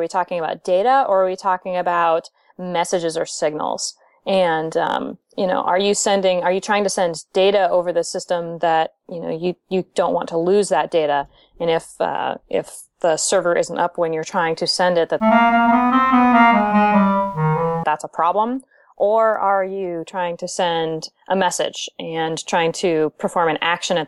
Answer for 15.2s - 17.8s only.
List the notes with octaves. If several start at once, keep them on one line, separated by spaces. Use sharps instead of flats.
A3
A#3
A#3
A#3
B3
C4
B3
A#3
G#3
G#3
G3
D#3
E3